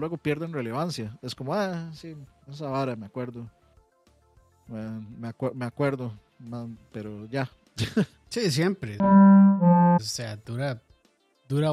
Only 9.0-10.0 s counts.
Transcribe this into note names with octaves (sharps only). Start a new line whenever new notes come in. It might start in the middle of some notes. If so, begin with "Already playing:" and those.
Already playing: G3
F3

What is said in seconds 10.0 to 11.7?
O sea, dura dura